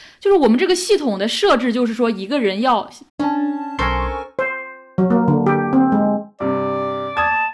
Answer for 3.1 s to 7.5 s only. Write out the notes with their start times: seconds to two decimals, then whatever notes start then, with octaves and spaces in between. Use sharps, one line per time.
3.20 C#4 D4 A5
3.79 B1 A4 A#4 C5 G#5 C6 C#6
4.39 C5
4.98 F#3
5.10 A#3
5.28 D3
5.46 G4
5.73 C4
5.92 G#3
6.40 G2 C3 D5
7.17 A5 D#6 G#6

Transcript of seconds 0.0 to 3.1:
就是我们这个系统的设置，就是说一个人要。